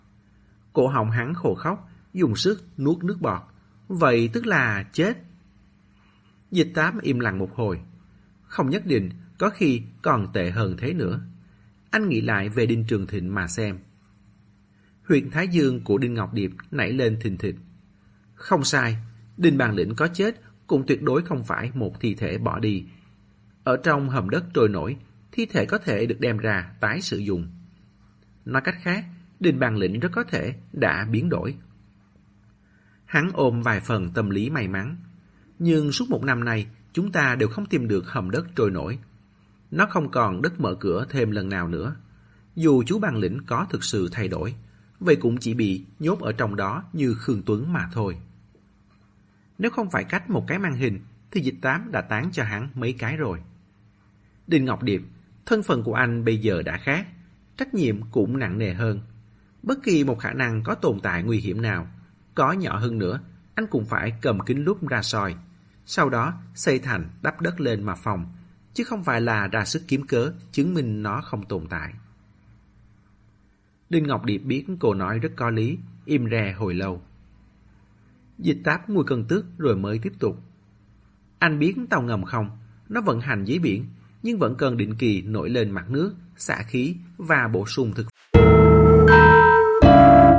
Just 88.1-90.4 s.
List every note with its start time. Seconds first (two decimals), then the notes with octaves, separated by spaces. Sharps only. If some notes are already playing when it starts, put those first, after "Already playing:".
88.34 D#2 A2 G3 E4 A4 A#4
89.08 A#5 B5 G6
89.82 C#2 G2 C#4 E4 D5 F5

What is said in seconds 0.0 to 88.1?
Cổ họng hắn khổ khóc, dùng sức nuốt nước bọt, vậy tức là chết. Dịch tám im lặng một hồi, không nhất định, có khi còn tệ hơn thế nữa. Anh nghĩ lại về Đinh Trường Thịnh mà xem. Huyện Thái Dương của Đinh Ngọc Điệp nảy lên thình thịch. Không sai, Đinh Bàn Lĩnh có chết cũng tuyệt đối không phải một thi thể bỏ đi. Ở trong hầm đất trôi nổi, thi thể có thể được đem ra tái sử dụng. Nói cách khác, Đinh Bàn Lĩnh rất có thể đã biến đổi. Hắn ôm vài phần tâm lý may mắn. Nhưng suốt một năm nay, chúng ta đều không tìm được hầm đất trôi nổi. Nó không còn đất mở cửa thêm lần nào nữa. Dù chú Bàn Lĩnh có thực sự thay đổi, vậy cũng chỉ bị nhốt ở trong đó như Khương Tuấn mà thôi. Nếu không phải cách một cái màn hình, thì dịch tám đã tán cho hắn mấy cái rồi. Đinh Ngọc Điệp, thân phận của anh bây giờ đã khác, trách nhiệm cũng nặng nề hơn. Bất kỳ một khả năng có tồn tại nguy hiểm nào, có nhỏ hơn nữa, anh cũng phải cầm kính lúp ra soi. Sau đó xây thành đắp đất lên mà phòng, chứ không phải là ra sức kiếm cớ chứng minh nó không tồn tại. Đinh Ngọc Điệp biết cô nói rất có lý, im re hồi lâu. Dịch táp mùi cân tước rồi mới tiếp tục. Anh biết tàu ngầm không? Nó vận hành dưới biển, nhưng vẫn cần định kỳ nổi lên mặt nước, xả khí và bổ sung thực